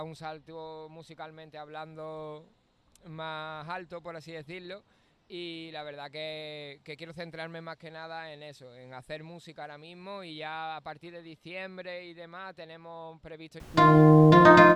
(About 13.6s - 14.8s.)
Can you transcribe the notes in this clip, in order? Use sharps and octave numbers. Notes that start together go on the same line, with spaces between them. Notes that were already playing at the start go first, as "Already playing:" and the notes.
D#3 F4
F3 F4
D#4
F4